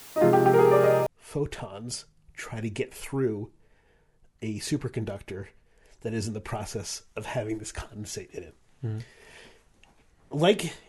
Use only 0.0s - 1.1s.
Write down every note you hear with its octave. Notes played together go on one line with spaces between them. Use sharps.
D#4
C3 F3 G#3 F4
G4
G4
A#4
G#4
D5
D#5